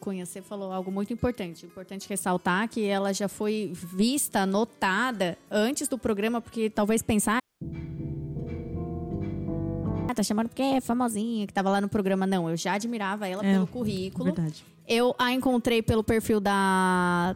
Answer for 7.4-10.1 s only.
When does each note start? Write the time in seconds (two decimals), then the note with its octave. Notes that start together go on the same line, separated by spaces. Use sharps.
7.61 E1 D2 C3 E3
7.98 E1 D2 C3 E3
8.35 F1 E2 E3 A#3 F4
8.73 F1 E2 E3 A#3 F4
9.09 G1 G2 E3 G3
9.46 G1 G2 E3 G3
9.83 A1 G2 E3 A3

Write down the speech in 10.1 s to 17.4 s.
ah, tá chamando porque é famosinha, que tava lá no programa. Não, eu já admirava ela É, pelo currículo. verdade. Eu a encontrei pelo perfil da,